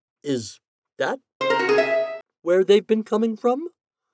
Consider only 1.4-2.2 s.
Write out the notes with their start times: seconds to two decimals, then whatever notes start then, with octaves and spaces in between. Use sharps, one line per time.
1.41 C5
1.50 A#4
1.59 F#4
1.69 G#4
1.78 E5